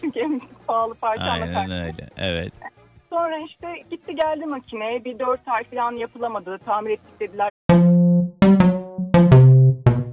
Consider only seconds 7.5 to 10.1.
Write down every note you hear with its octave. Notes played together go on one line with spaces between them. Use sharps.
F3
G3
F#3
F3
C3
B2